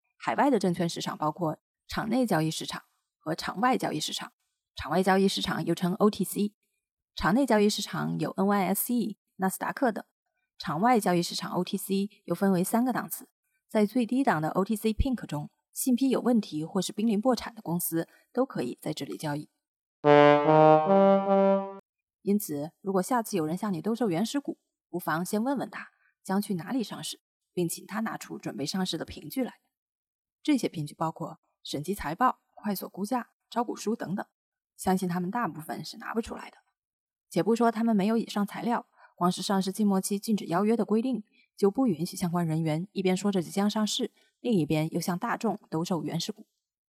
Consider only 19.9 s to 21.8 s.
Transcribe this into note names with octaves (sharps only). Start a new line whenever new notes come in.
D3
D#3
G3
G3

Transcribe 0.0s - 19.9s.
海外的证券市场包括场内交易市场和场外交易市场，场外交易市场又称 OTC，场内交易市场有 NYSE、纳斯达克等。场外交易市场 OTC 又分为三个档次，在最低档的 OTC Pink 中，信披有问题或是濒临破产的公司都可以在这里交易。